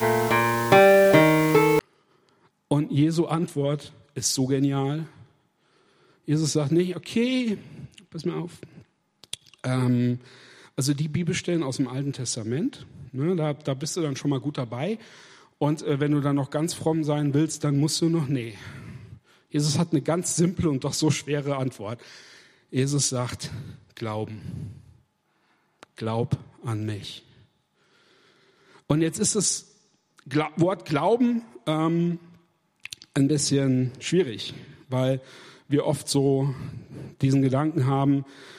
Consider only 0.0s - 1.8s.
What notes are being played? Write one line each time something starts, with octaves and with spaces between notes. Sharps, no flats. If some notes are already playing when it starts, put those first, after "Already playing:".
Already playing: A#2 A3
A#2
G3
D#3
A4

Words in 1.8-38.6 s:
Und Jesu Antwort ist so genial. Jesus sagt nicht, okay, pass mal auf. Ähm, also die Bibelstellen aus dem Alten Testament, ne, da, da bist du dann schon mal gut dabei. Und äh, wenn du dann noch ganz fromm sein willst, dann musst du noch, nee. Jesus hat eine ganz simple und doch so schwere Antwort. Jesus sagt, glauben. Glaub an mich. Und jetzt ist das Wort Glauben ähm, ein bisschen schwierig, weil wir oft so diesen Gedanken haben,